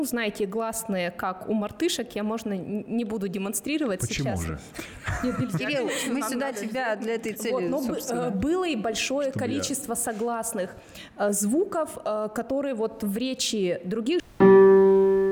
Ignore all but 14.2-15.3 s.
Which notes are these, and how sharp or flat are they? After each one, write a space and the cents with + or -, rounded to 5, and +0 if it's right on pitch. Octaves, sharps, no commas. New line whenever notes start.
G3 -20